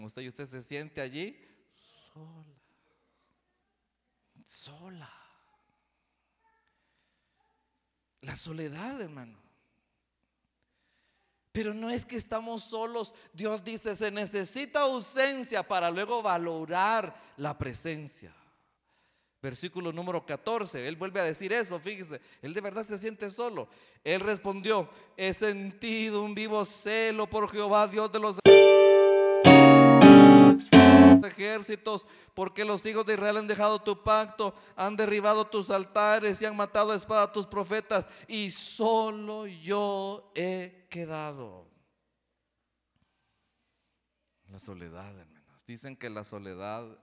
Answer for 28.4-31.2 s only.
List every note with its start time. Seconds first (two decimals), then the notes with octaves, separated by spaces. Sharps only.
28.46 G4 A4 D5
29.44 C#3 A#3 D#4 F#4 C#5
30.01 B2 D3 G3 C#4 D#5 G#5
30.73 F#2 A3 C4 C#4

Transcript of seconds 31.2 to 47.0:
ejércitos, porque los hijos de Israel han dejado tu pacto, han derribado tus altares y han matado a espada a tus profetas, y solo yo he quedado. La soledad, hermanos. Dicen que la soledad